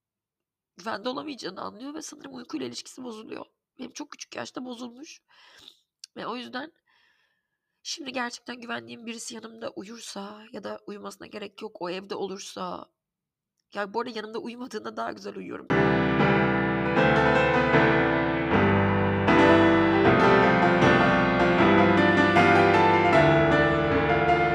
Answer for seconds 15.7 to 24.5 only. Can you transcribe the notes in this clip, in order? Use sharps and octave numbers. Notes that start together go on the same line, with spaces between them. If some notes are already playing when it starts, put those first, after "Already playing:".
Already playing: D2 C3 E3 G3 D4 D5
D2 C3 E3 G3
B4
D2 C3 E3 A3 C4 C5
A3 A4
B4
C4 C5
B3 B4
D2 C3 E3 A3 C4 D4
G1 G2 E3 G3 B3
G1 G2 E3 G3 B3 E4
D4
E4
G4
C2 B2 F3 A3 C4 F4
A4
G3 G4
F3 F4
F3 F4
C2 B2 A3 C4 D4
F3 F4
F3 F4
G2 E3 G3 B3 E4
F3 F4
D4 D5
D4 D5
G2 E3 G3 B3 F4 F5
G4 G5
A4 A5
F4 F5
F5
E1 D2 D3 E4 E5
D4 D5
E1 D2 D3
F4 F5
F4 F5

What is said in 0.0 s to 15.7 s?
Güvende olamayacağını anlıyor ve sanırım uykuyla ilişkisi bozuluyor. Benim çok küçük yaşta bozulmuş. Ve o yüzden şimdi gerçekten güvendiğim birisi yanımda uyursa ya da uyumasına gerek yok o evde olursa ya bu arada yanımda uyumadığında daha güzel uyuyorum.